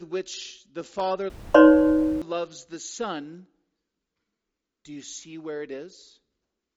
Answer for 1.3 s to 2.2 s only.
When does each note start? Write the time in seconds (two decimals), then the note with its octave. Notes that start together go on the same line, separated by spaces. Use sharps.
1.54 D#4 B4 C#5 D5 C6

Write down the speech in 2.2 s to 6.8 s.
loves the Son, do you see where it is?